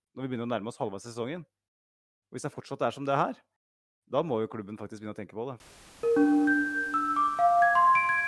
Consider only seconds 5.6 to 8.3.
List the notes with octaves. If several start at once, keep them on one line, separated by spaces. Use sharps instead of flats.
A#4
D4
G6
E6
D6
F5
G#6
C6
D7
G#6